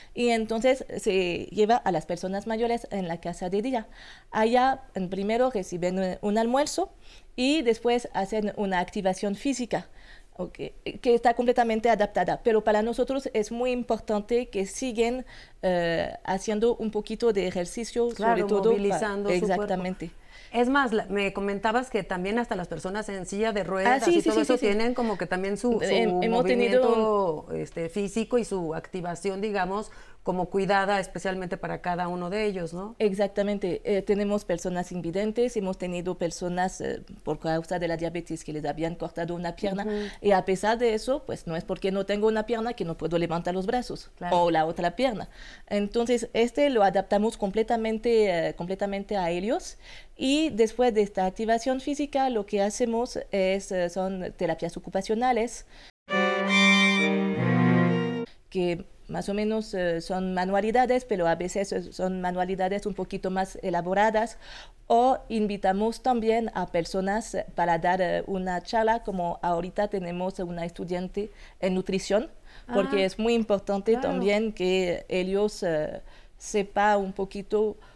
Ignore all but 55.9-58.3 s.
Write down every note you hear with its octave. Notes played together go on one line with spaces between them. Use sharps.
G3 F#4 C5 D5
C6 D6 A#6
D#3
B2 F3
A#4